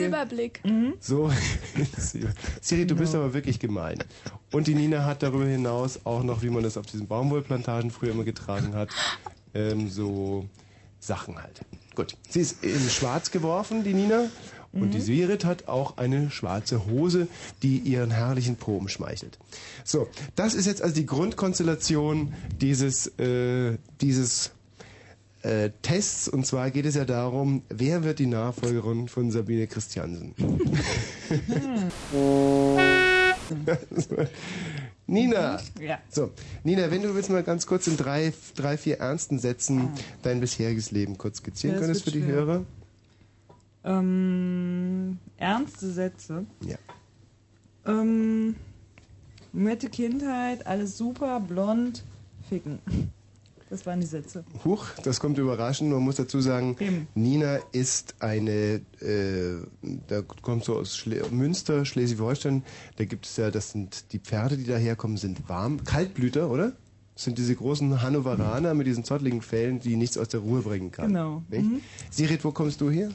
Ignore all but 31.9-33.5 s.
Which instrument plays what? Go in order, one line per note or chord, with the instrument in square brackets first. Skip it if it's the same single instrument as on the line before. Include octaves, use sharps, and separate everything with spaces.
[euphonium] C#3
[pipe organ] F#4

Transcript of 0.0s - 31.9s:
Silberblick. So, Siri, du bist aber wirklich gemein. Und die Nina hat darüber hinaus auch noch, wie man das auf diesen Baumwollplantagen früher immer getragen hat, ähm, so Sachen halt. Gut. Sie ist in schwarz geworfen, die Nina. Und die Sirit hat auch eine schwarze Hose, die ihren herrlichen Po umschmeichelt. So, das ist jetzt also die Grundkonstellation dieses, äh, dieses äh, Tests. Und zwar geht es ja darum, wer wird die Nachfolgerin von Sabine Christiansen?